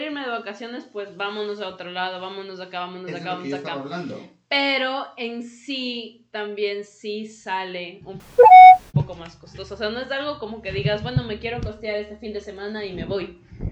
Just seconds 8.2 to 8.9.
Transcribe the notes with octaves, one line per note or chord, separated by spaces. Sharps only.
B4
A5
F#5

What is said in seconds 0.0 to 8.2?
irme de vacaciones, pues vámonos a otro lado, vámonos acá, vámonos es acá, vámonos acá. hablando. Pero en sí también sí sale un